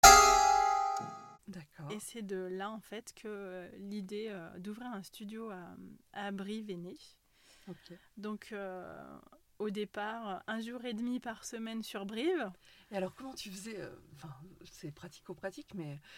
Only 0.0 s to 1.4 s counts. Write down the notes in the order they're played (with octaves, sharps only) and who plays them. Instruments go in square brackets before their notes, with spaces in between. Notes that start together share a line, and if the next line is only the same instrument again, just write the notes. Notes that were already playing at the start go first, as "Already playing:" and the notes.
[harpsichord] G4 G#4 E5 F5 G5 G#5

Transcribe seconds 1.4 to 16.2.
D'accord. Et c'est de là en fait que euh, l'idée d'ouvrir un studio à, à Brie est née. Donc au départ un jour et demi par semaine sur Brive. Et alors comment tu faisais euh, Enfin, c'est pratico-pratique, mais